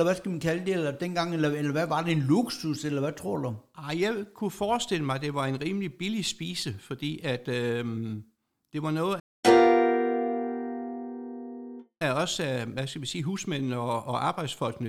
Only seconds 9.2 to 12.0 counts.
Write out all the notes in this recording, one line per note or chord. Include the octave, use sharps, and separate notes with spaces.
B3 F4 G4 A#4 F5